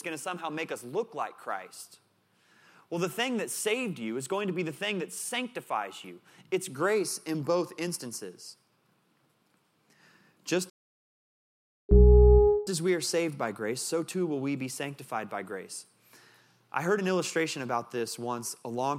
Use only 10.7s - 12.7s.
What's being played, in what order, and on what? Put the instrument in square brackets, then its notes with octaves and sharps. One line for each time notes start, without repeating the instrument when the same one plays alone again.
[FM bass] B1 [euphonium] G#4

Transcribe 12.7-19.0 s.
as we are saved by grace, so too will we be sanctified by grace. I heard an illustration about this once a long